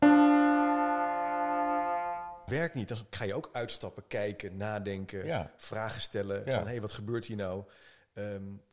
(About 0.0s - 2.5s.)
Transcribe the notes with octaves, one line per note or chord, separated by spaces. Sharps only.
F3 D4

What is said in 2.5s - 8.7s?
werkt niet. Dan ga je ook uitstappen, kijken, nadenken, Ja. vragen stellen. Van hé, hey, wat gebeurt hier nou? Ehm,